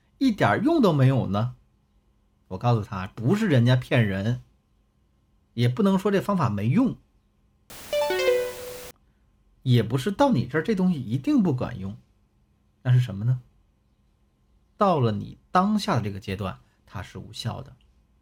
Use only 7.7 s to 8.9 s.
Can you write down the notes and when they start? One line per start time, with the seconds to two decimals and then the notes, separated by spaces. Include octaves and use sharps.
7.93 D5
8.01 A5
8.10 F#4
8.19 C5
8.27 B4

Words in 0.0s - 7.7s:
一点用都没有呢？”我告诉他，不是人家骗人，也不能说这方法没用，